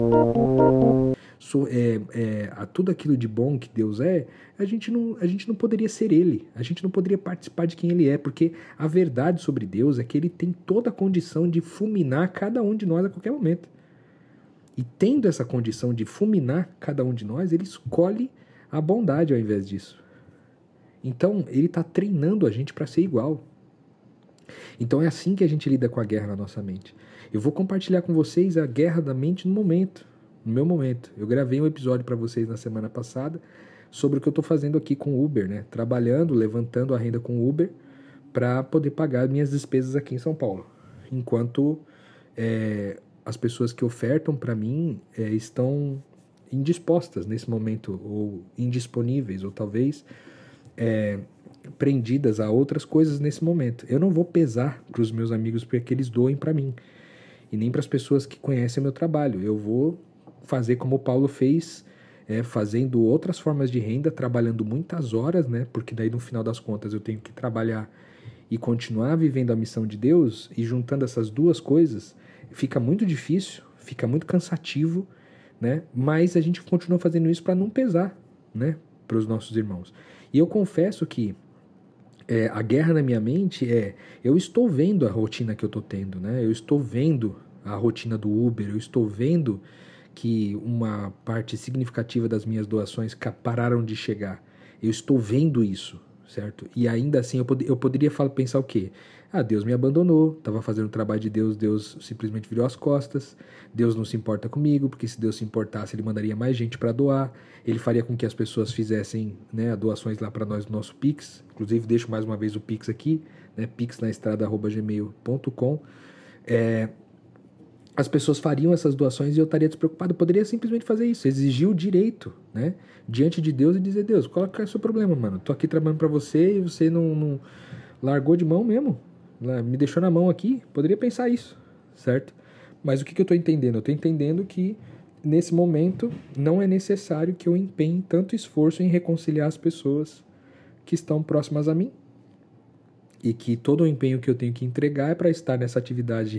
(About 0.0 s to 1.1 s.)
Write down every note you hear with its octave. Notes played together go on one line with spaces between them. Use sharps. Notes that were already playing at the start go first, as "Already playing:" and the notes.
Already playing: A#2
D#4 A#4
C3 A#3
D#4 A#4
A#3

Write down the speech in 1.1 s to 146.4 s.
so, é, é, a tudo aquilo de bom que Deus é, a gente, não, a gente não poderia ser Ele, a gente não poderia participar de quem Ele é, porque a verdade sobre Deus é que Ele tem toda a condição de fulminar cada um de nós a qualquer momento. E tendo essa condição de fulminar cada um de nós, Ele escolhe a bondade ao invés disso. Então, Ele está treinando a gente para ser igual. Então é assim que a gente lida com a guerra na nossa mente. Eu vou compartilhar com vocês a guerra da mente no momento no meu momento. Eu gravei um episódio para vocês na semana passada sobre o que eu estou fazendo aqui com Uber, né? Trabalhando, levantando a renda com Uber para poder pagar minhas despesas aqui em São Paulo. Enquanto é, as pessoas que ofertam para mim é, estão indispostas nesse momento, ou indisponíveis, ou talvez é, prendidas a outras coisas nesse momento. Eu não vou pesar para os meus amigos para que eles doem para mim, e nem para as pessoas que conhecem meu trabalho. Eu vou fazer como o Paulo fez, é, fazendo outras formas de renda, trabalhando muitas horas, né? Porque daí no final das contas eu tenho que trabalhar e continuar vivendo a missão de Deus e juntando essas duas coisas, fica muito difícil, fica muito cansativo, né? Mas a gente continua fazendo isso para não pesar, né? Para os nossos irmãos. E eu confesso que é, a guerra na minha mente é eu estou vendo a rotina que eu estou tendo, né? Eu estou vendo a rotina do Uber, eu estou vendo que uma parte significativa das minhas doações pararam de chegar. Eu estou vendo isso, certo? E ainda assim eu, pod eu poderia falar, pensar o quê? Ah, Deus me abandonou, estava fazendo o trabalho de Deus, Deus simplesmente virou as costas, Deus não se importa comigo, porque se Deus se importasse, Ele mandaria mais gente para doar, Ele faria com que as pessoas fizessem né, doações lá para nós no nosso Pix, inclusive deixo mais uma vez o Pix aqui, né, pixnaestrada.gmail.com. É, as pessoas fariam essas doações e eu estaria despreocupado. Eu poderia simplesmente fazer isso, exigir o direito, né? Diante de Deus e dizer: Deus, qual é o seu problema, mano? Tô aqui trabalhando para você e você não, não, largou de mão mesmo, né? me deixou na mão aqui. Poderia pensar isso, certo? Mas o que, que eu estou entendendo? Eu estou entendendo que nesse momento não é necessário que eu empenhe tanto esforço em reconciliar as pessoas que estão próximas a mim. E que todo o empenho que eu tenho que entregar é para estar nessa atividade